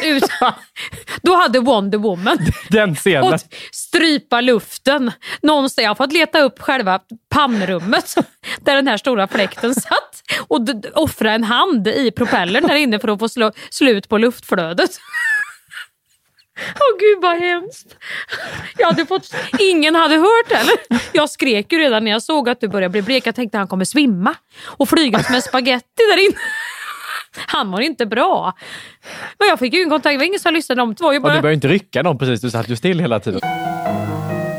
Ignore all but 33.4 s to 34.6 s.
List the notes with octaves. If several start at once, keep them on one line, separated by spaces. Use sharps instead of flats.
E3 F#5
E3 F5
G#2 E5
D#3
F3 D#5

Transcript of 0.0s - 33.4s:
utan då hade Wonder Woman Den scenen. fått strypa luften. Någonstans. Jag har fått leta upp själva pannrummet där den här stora fläkten satt och offra en hand i propellern där inne för att få slut på luftflödet. Åh gud vad hemskt. Jag hade fått, ingen hade hört heller. Jag skrek ju redan när jag såg att du började bli blek. Jag tänkte han kommer svimma och flyga som en spagetti där inne. Han var inte bra. Men jag fick ju ingen kontakt, det var ingen som lyssnade om det. var ju Och bara... du började inte rycka någon precis, du satt ju still hela tiden.